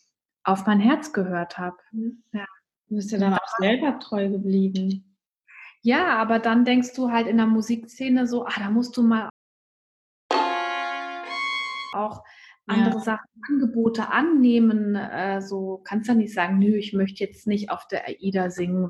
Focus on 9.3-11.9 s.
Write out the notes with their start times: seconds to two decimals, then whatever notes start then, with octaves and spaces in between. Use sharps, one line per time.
10.31 F3 C#4 F4 F#4 A5
11.26 C6 C#6